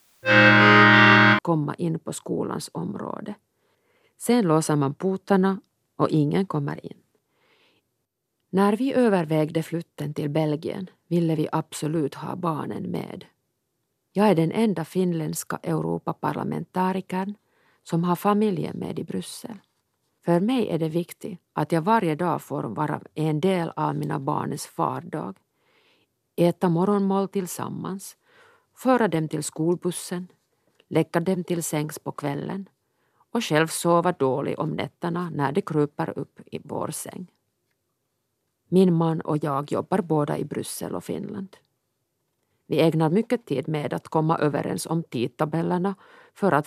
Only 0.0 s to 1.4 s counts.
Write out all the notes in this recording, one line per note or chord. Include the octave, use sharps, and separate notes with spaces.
A#2 G#3 D#4 C5
G#4
G4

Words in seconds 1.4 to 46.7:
komma in på skolans område. Sen låser man portarna och ingen kommer in. När vi övervägde flytten till Belgien ville vi absolut ha barnen med. Jag är den enda finländska Europaparlamentarikern som har familjen med i Bryssel. För mig är det viktigt att jag varje dag får vara en del av mina barns vardag. Äta morgonmål tillsammans, föra dem till skolbussen, lägga dem till sängs på kvällen och själv sova dåligt om nätterna när de kryper upp i vår säng. Min man och jag jobbar båda i Bryssel och Finland. Vi ägnar mycket tid med att komma överens om tidtabellerna för att